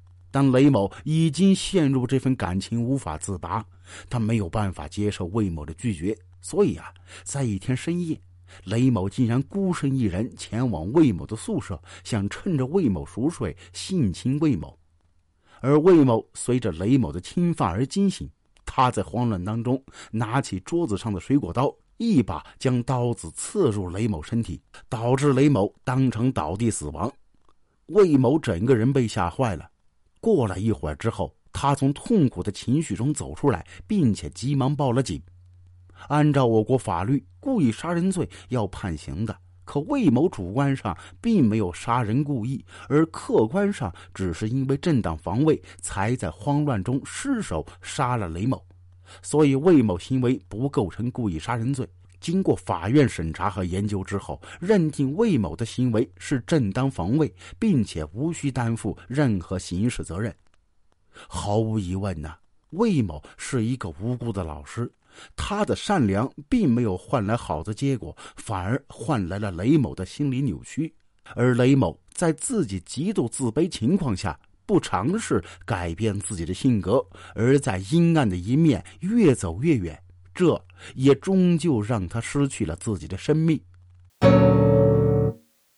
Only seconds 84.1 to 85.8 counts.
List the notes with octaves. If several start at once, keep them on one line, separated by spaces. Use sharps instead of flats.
D2 A#2 D3 F#3 C#4 C#5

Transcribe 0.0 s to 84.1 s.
但雷某已经陷入这份感情无法自拔，他没有办法接受魏某的拒绝，所以啊，在一天深夜，雷某竟然孤身一人前往魏某的宿舍，想趁着魏某熟睡性侵魏某，而魏某随着雷某的侵犯而惊醒。他在慌乱当中拿起桌子上的水果刀，一把将刀子刺入雷某身体，导致雷某当场倒地死亡。魏某整个人被吓坏了。过了一会儿之后，他从痛苦的情绪中走出来，并且急忙报了警。按照我国法律，故意杀人罪要判刑的，可魏某主观上并没有杀人故意，而客观上只是因为正当防卫，才在慌乱中失手杀了雷某，所以魏某行为不构成故意杀人罪。经过法院审查和研究之后，认定魏某的行为是正当防卫，并且无需担负任何刑事责任。毫无疑问呢，魏某是一个无辜的老师。他的善良并没有换来好的结果，反而换来了雷某的心理扭曲。而雷某在自己极度自卑情况下，不尝试改变自己的性格，而在阴暗的一面越走越远，这也终究让他失去了自己的生命。